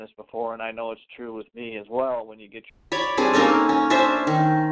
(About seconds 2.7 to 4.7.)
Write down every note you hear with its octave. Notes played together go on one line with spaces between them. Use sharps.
C#5 D5 B5
G3 C4 D4 G#4
A#3 C#4 D#4 A4
C#4
C#4 D4 C5 E5
D#3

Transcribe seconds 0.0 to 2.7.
this before and I know it's true with me as well when you get